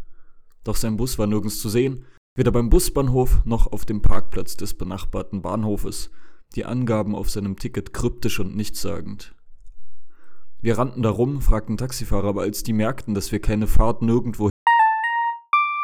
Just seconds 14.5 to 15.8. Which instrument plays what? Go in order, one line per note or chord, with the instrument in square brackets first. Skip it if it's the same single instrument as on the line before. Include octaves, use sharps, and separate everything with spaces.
[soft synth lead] A#5
A5
A#5
D6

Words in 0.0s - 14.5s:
Doch sein Bus war nirgends zu sehen, weder beim Busbahnhof noch auf dem Parkplatz des benachbarten Bahnhofes, die Angaben auf seinem Ticket kryptisch und nichtssagend. Wir rannten da rum, fragten Taxifahrer, aber als die merkten, dass wir keine Fahrt nirgendwo